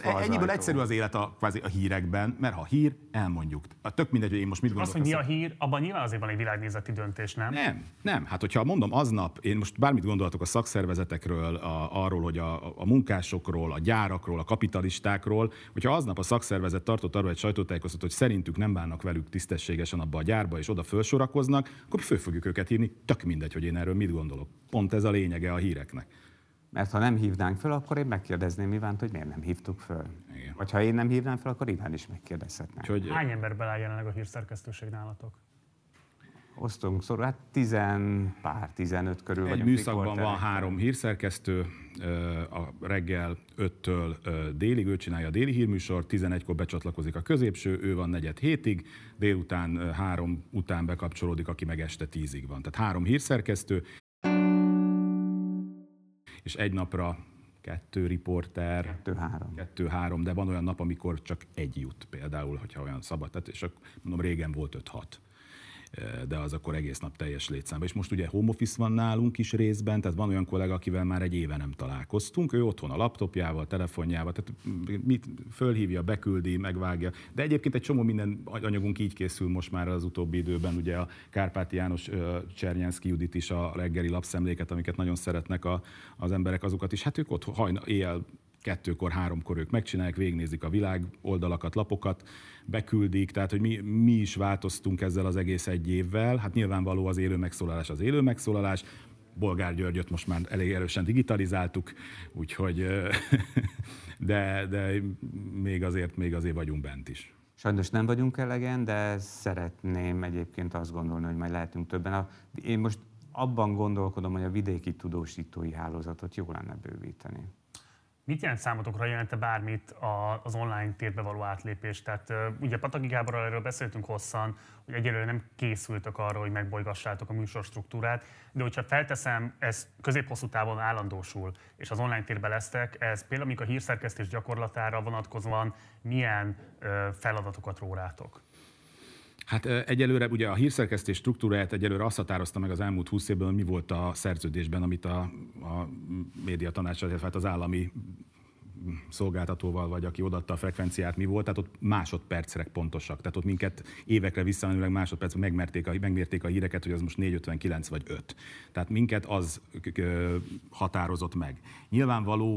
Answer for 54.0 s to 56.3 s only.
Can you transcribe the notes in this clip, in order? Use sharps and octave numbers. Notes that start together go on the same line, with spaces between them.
F#3 D4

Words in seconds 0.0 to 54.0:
ez, Ennyiből egyszerű az élet a, kvázi a hírekben, mert ha hír, elmondjuk. A tök mindegy, hogy én most mit gondolok. Az, hogy mi a hír, abban nyilván azért van egy világnézeti döntés, nem? Nem, nem. Hát hogyha mondom aznap, én most bármit gondolatok a szakszervezetekről, a, arról, hogy a, a munkások bankokról, a gyárakról, a kapitalistákról, hogyha aznap a szakszervezet tartott arról egy sajtótájékoztatót, hogy szerintük nem bánnak velük tisztességesen abba a gyárba, és oda felsorakoznak, akkor föl fogjuk őket hívni, tök mindegy, hogy én erről mit gondolok. Pont ez a lényege a híreknek. Mert ha nem hívnánk fel, akkor én megkérdezném Ivánt, hogy miért nem hívtuk föl. Igen. Vagy ha én nem hívnám fel, akkor Iván is megkérdezhetne. Hogy... Hány ember beláll jelenleg a hírszerkesztőség nálatok? Osztunk szorul, hát tizen, pár, tizenöt körül Egy műszakban van három hírszerkesztő, a reggel 5-től délig, ő csinálja a déli hírműsor, 11-kor becsatlakozik a középső, ő van negyed hétig, délután három után bekapcsolódik, aki meg este tízig van. Tehát három hírszerkesztő,